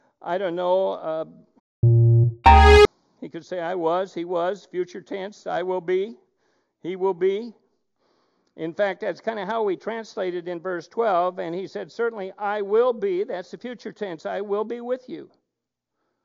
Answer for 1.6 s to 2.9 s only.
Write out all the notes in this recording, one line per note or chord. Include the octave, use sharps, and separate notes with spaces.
A#2
D2 G#4 G5 A#5